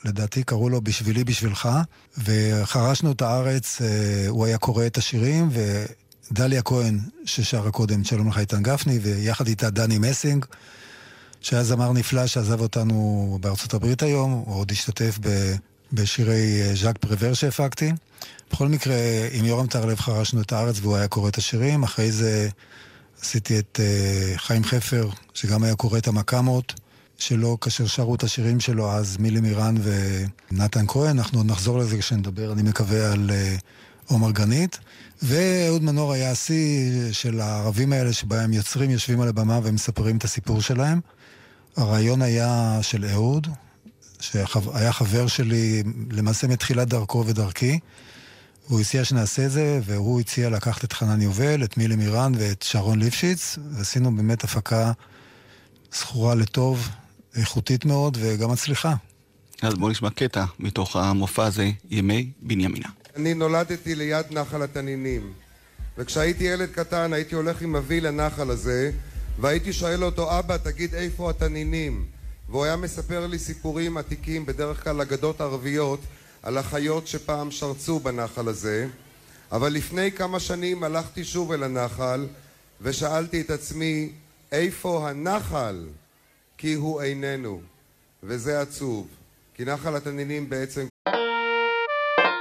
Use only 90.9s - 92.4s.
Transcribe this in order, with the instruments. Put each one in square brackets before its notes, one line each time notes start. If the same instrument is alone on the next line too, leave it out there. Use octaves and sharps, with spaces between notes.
[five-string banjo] G3
[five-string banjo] A#3 [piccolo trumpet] A#4
[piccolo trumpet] D5
[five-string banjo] C5
F4 A#4